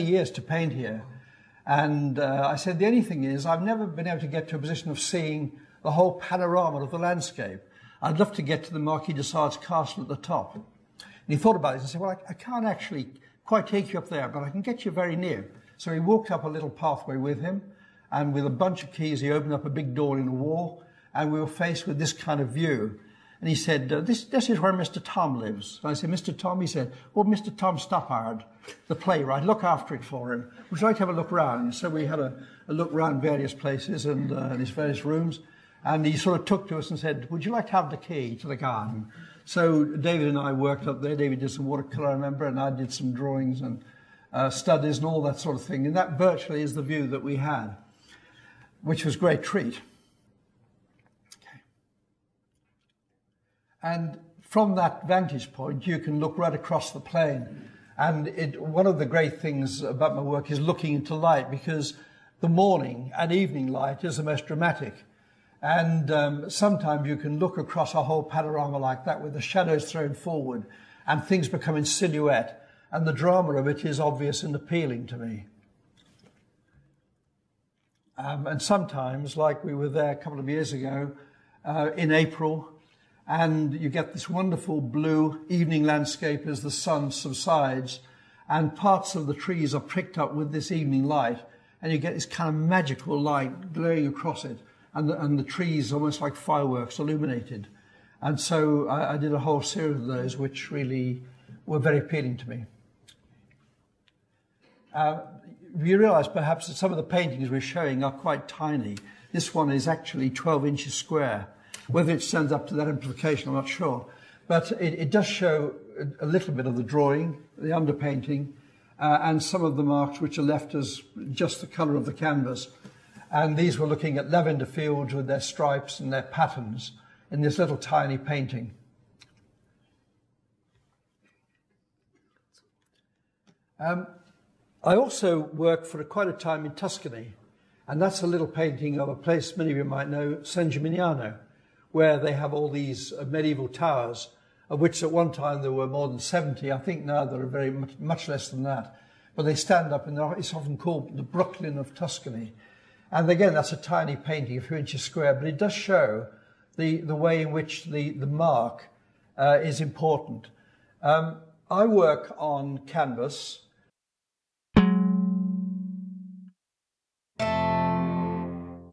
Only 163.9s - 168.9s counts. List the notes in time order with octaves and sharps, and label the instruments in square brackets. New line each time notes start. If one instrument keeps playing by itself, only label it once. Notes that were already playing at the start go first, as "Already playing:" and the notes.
[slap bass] F#3 G#3
[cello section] F2 C3 [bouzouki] A3 A4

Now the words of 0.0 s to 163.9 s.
years to paint here. And uh, I said, the only thing is, I've never been able to get to a position of seeing the whole panorama of the landscape. I'd love to get to the Marquis de Sade's castle at the top. And he thought about it and said, well, I, I can't actually quite take you up there, but I can get you very near. So he walked up a little pathway with him, and with a bunch of keys, he opened up a big door in the wall, and we were faced with this kind of view. And he said, uh, this, this is where Mr. Tom lives. So I said, Mr. Tom? He said, well, Mr. Tom Stoppard, the playwright, look after it for him. Would you like to have a look round? So we had a, a look round various places and uh, these various rooms. And he sort of took to us and said, would you like to have the key to the garden? So David and I worked up there. David did some watercolour, I remember, and I did some drawings and uh, studies and all that sort of thing. And that virtually is the view that we had, which was a great treat. And from that vantage point, you can look right across the plain. And it, one of the great things about my work is looking into light because the morning and evening light is the most dramatic. And um, sometimes you can look across a whole panorama like that with the shadows thrown forward and things become in silhouette. And the drama of it is obvious and appealing to me. Um, and sometimes, like we were there a couple of years ago, uh, in April, and you get this wonderful blue evening landscape as the sun subsides and parts of the trees are pricked up with this evening light and you get this kind of magical light glowing across it and the, and the trees almost like fireworks illuminated. And so I, I did a whole series of those which really were very appealing to me. Uh, you realize perhaps that some of the paintings we're showing are quite tiny. This one is actually 12 inches square. Whether it stands up to that implication, I'm not sure. But it, it does show a, little bit of the drawing, the underpainting, uh, and some of the marks which are left as just the colour of the canvas. And these were looking at lavender fields with their stripes and their patterns in this little tiny painting. Um, I also worked for quite a time in Tuscany, and that's a little painting of a place many of you might know, San Gimignano where they have all these uh, medieval towers, of which at one time there were more than 70. I think now there are very much, much less than that. But they stand up and it's often called the Brooklyn of Tuscany. And again, that's a tiny painting, a few inches square, but it does show the, the way in which the, the mark uh, is important. Um, I work on canvas